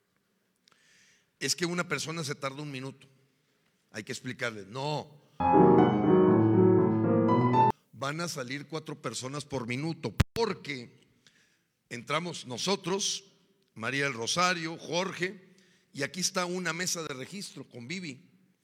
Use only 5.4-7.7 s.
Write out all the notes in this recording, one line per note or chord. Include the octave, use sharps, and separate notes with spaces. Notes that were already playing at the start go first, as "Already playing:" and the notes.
Already playing: F2 G#5
C3 D#3 F#3 A#3
G#2 F#5
D#3 F#3
A2
F#3 A3
A2
F3 A#3
B2 B5
B5
G#3 B3 A5